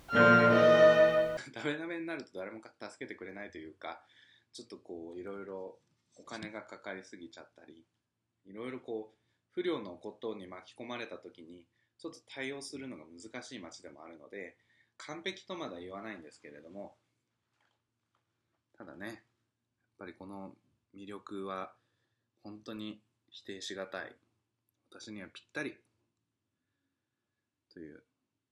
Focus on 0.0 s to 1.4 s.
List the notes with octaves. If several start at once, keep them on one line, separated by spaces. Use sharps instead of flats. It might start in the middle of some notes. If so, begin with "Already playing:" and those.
A#2 D3 F3 F6
E3 D#5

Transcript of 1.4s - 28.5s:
ダメダメになると誰も助けてくれないというかちょっとこういろいろお金がかかりすぎちゃったりいろいろこう不良のことに巻き込まれた時にちょっと対応するのが難しい街でもあるので完璧とまだ言わないんですけれどもただねやっぱりこの魅力は本当に否定しがたい。私にはぴったり。という。